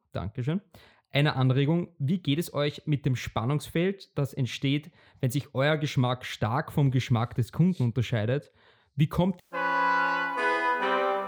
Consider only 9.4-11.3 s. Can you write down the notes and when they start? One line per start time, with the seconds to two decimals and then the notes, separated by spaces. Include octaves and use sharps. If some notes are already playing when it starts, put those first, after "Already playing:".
9.53 F3 C#4 B4
10.37 B3 E4 G#4 B4
10.81 G3 C4